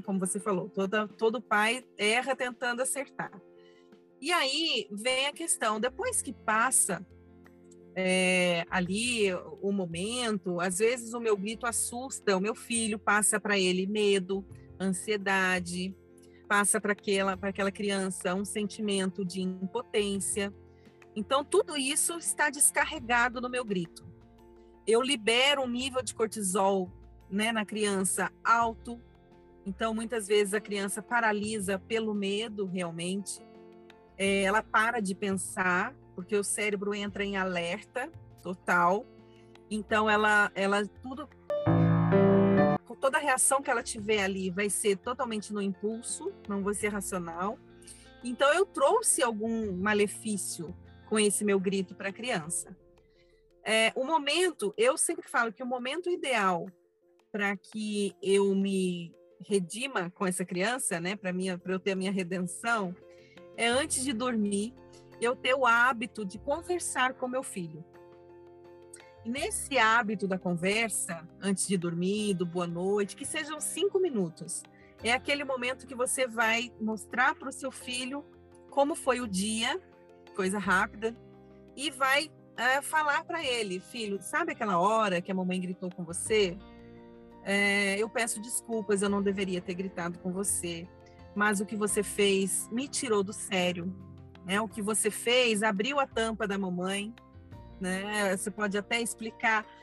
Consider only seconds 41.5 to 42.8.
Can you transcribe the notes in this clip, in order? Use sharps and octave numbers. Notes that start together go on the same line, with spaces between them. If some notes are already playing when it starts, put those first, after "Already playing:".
Already playing: D5
A1
G3
D3 D5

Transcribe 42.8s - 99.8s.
toda reação que ela tiver ali vai ser totalmente no impulso, não vai ser racional. Então, eu trouxe algum malefício com esse meu grito para a criança. É, o momento, eu sempre falo que o momento ideal para que eu me redima com essa criança, né, para eu ter a minha redenção, é antes de dormir, eu ter o hábito de conversar com meu filho. E nesse hábito da conversa, antes de dormir, do boa noite, que sejam cinco minutos, é aquele momento que você vai mostrar para o seu filho como foi o dia, coisa rápida, e vai é, falar para ele, filho, sabe aquela hora que a mamãe gritou com você? É, eu peço desculpas, eu não deveria ter gritado com você, mas o que você fez me tirou do sério. Né? O que você fez abriu a tampa da mamãe né? Você pode até explicar